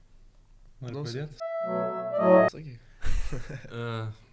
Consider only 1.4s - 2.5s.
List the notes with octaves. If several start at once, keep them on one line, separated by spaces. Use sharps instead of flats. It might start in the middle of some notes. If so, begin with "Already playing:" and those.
Already playing: E5
B2 F#3 A3
D5
A2 F#3 A3 D#5